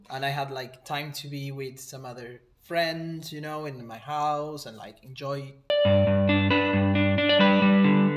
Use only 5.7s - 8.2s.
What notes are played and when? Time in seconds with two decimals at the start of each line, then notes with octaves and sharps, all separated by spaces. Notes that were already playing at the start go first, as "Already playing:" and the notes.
Already playing: D5
5.85 G2
6.07 G2
6.29 D4
6.51 D4 B4
6.73 G2
6.95 D4
7.18 D4
7.29 D5
7.39 G3 B4
7.62 G3
7.84 D3